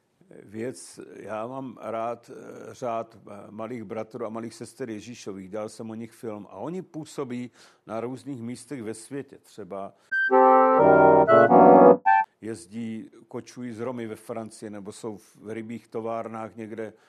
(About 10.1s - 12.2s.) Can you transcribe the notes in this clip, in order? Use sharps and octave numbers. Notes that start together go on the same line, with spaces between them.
G6
C4 G4 A4
F#2 D#3 G3 A#4
A#2 C#3 A3 E5 F#6
G2 E3 F#3 A#3 B3 C#4
G5 A5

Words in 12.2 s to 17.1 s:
jezdí, kočují z Romy ve Francii, nebo jsou v rybích továrnách někde